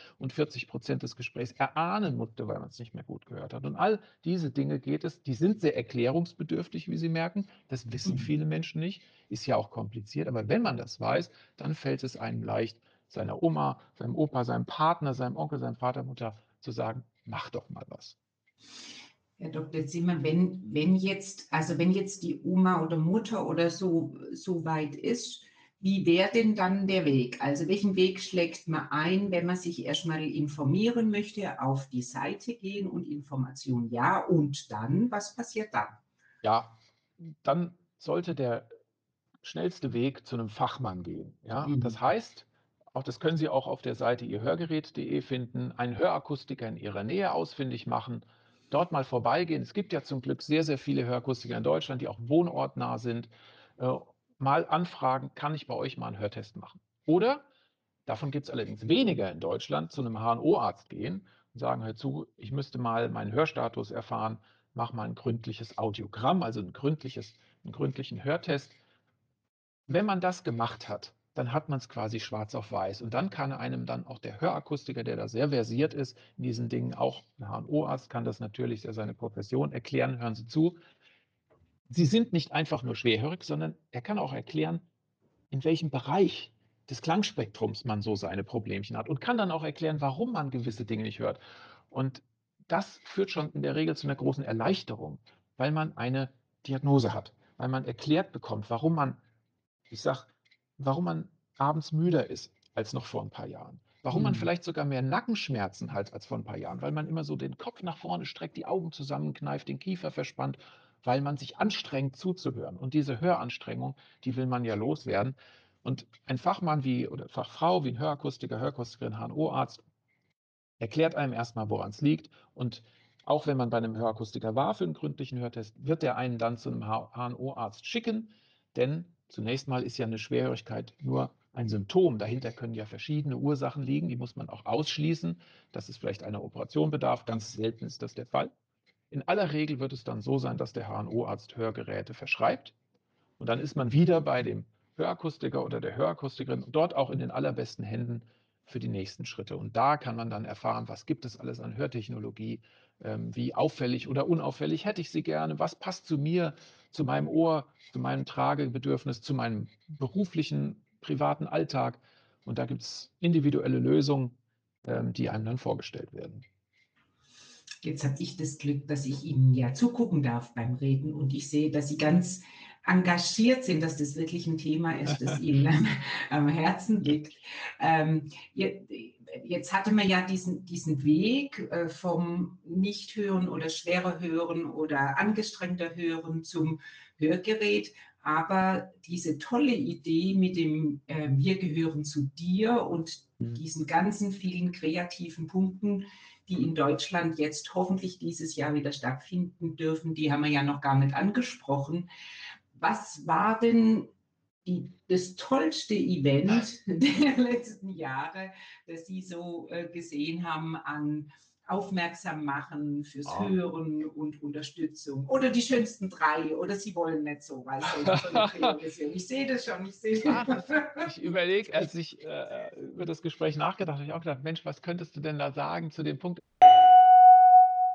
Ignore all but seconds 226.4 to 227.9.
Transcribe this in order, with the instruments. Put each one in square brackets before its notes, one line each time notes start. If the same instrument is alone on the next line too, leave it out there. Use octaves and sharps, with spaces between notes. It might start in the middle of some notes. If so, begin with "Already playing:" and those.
[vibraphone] F#5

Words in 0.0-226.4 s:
und 40 Prozent des Gesprächs erahnen musste, weil man es nicht mehr gut gehört hat. Und all diese Dinge geht es, die sind sehr erklärungsbedürftig, wie Sie merken. Das wissen mhm. viele Menschen nicht, ist ja auch kompliziert. Aber wenn man das weiß, dann fällt es einem leicht, seiner Oma, seinem Opa, seinem Partner, seinem Onkel, seinem Vater, Mutter zu sagen, mach doch mal was. Herr Dr. Zimmer, wenn, wenn jetzt, also wenn jetzt die Oma oder Mutter oder so, so weit ist, Wie wäre denn dann der Weg? Also welchen Weg schlägt man ein, wenn man sich erstmal informieren möchte, auf die Seite gehen und Information ja und dann, was passiert dann? Ja, dann sollte der schnellste Weg zu einem Fachmann gehen. Ja? Mhm. Das heißt, auch das können Sie auch auf der Seite ihrhörgerät.de finden, einen Hörakustiker in Ihrer Nähe ausfindig machen, dort mal vorbeigehen. Es gibt ja zum Glück sehr, sehr viele Hörakustiker in Deutschland, die auch wohnortnah sind. Äh, mal anfragen, kann ich bei euch mal einen Hörtest machen? Oder, davon gibt es allerdings weniger in Deutschland, zu einem HNO-Arzt gehen und sagen, hör zu, ich müsste mal meinen Hörstatus erfahren, mach mal ein gründliches Audiogramm, also ein gründliches, einen gründlichen Hörtest. Wenn man das gemacht hat, dann hat man es quasi schwarz auf weiß. Und dann kann einem dann auch der Hörakustiker, der da sehr versiert ist in diesen Dingen, auch ein HNO-Arzt kann das natürlich, seine Profession erklären, hören Sie zu, Sie sind nicht einfach nur schwerhörig, sondern er kann auch erklären, in welchem Bereich des Klangspektrums man so seine Problemchen hat und kann dann auch erklären, warum man gewisse Dinge nicht hört. Und das führt schon in der Regel zu einer großen Erleichterung, weil man eine Diagnose hat, weil man erklärt bekommt, warum man, ich sag, warum man abends müder ist als noch vor ein paar Jahren. Warum man hm. vielleicht sogar mehr Nackenschmerzen hat als vor ein paar Jahren, weil man immer so den Kopf nach vorne streckt, die Augen zusammenkneift, den Kiefer verspannt weil man sich anstrengt zuzuhören. Und diese Höranstrengung, die will man ja loswerden. Und ein Fachmann wie oder Fachfrau wie ein Hörakustiker, Hörakustikerin, HNO-Arzt erklärt einem erstmal, woran es liegt. Und auch wenn man bei einem Hörakustiker war für einen gründlichen Hörtest, wird er einen dann zu einem HNO-Arzt schicken. Denn zunächst mal ist ja eine Schwerhörigkeit nur ein Symptom. Dahinter können ja verschiedene Ursachen liegen, die muss man auch ausschließen, dass es vielleicht einer Operation bedarf. Ganz selten ist das der Fall. In aller Regel wird es dann so sein, dass der HNO-Arzt Hörgeräte verschreibt. Und dann ist man wieder bei dem Hörakustiker oder der Hörakustikerin dort auch in den allerbesten Händen für die nächsten Schritte. Und da kann man dann erfahren, was gibt es alles an Hörtechnologie, ähm, wie auffällig oder unauffällig hätte ich sie gerne, was passt zu mir, zu meinem Ohr, zu meinem Tragebedürfnis, zu meinem beruflichen, privaten Alltag. Und da gibt es individuelle Lösungen, ähm, die einem dann vorgestellt werden. Jetzt habe ich das Glück, dass ich Ihnen ja zugucken darf beim Reden und ich sehe, dass Sie ganz engagiert sind, dass das wirklich ein Thema ist, das Ihnen am, am Herzen liegt. Ähm, jetzt hatte man ja diesen, diesen Weg äh, vom Nichthören oder schwerer Hören oder angestrengter Hören zum Hörgerät. Aber diese tolle Idee mit dem äh, Wir gehören zu dir und mhm. diesen ganzen vielen kreativen Punkten, die in Deutschland jetzt hoffentlich dieses Jahr wieder stattfinden dürfen, die haben wir ja noch gar nicht angesprochen. Was war denn die, das tollste Event der letzten Jahre, das Sie so äh, gesehen haben an aufmerksam machen fürs oh. Hören und Unterstützung. Oder die schönsten drei. Oder sie wollen nicht so, weißt du, Ich sehe das schon, ich sehe das. ich überlege, als ich äh, über das Gespräch nachgedacht habe, ich auch gedacht, Mensch, was könntest du denn da sagen zu dem Punkt?